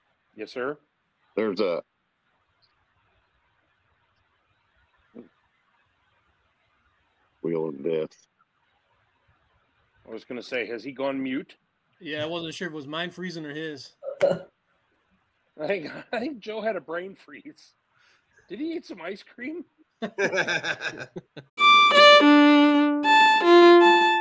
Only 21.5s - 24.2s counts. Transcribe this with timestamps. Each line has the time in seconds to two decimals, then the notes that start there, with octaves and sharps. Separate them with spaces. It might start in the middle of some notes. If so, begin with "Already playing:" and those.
21.60 D6
21.94 D5
22.24 D4
23.05 A5
23.44 F4
23.82 A5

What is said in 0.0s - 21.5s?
Yes, sir. there's a wheel of death. I was going to say, has he gone mute? Yeah, I wasn't sure if it was mine freezing or his. I think I think Joe had a brain freeze. Did he eat some ice cream?